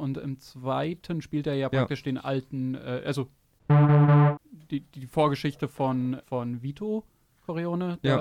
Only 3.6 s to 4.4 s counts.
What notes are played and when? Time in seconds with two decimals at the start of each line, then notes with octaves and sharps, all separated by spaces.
3.69 D3
3.88 D3
4.08 D3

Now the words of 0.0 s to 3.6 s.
und im zweiten spielt er ja Ja. praktisch den alten, äh, also